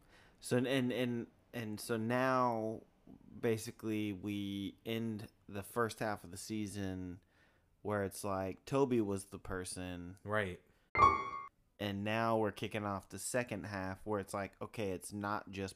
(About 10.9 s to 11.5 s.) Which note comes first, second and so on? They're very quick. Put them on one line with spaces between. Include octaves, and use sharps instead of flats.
C7 D6 C#6